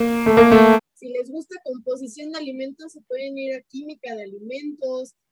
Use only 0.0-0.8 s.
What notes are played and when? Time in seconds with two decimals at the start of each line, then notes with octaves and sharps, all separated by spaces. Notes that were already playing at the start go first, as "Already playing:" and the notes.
Already playing: A#3
0.26 A3
0.37 A#3
0.51 A3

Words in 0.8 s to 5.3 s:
Si les gusta composición de alimentos, se pueden ir a química de alimentos.